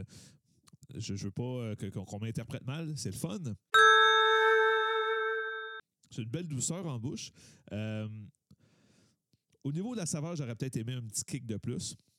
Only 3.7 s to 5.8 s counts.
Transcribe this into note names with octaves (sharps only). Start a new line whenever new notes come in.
A4 E6 G6 G#6